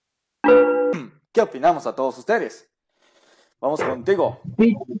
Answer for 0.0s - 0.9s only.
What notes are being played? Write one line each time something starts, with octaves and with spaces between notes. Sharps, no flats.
D4 F4 B4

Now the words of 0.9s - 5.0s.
¿Qué opinamos a todos ustedes? Vamos contigo.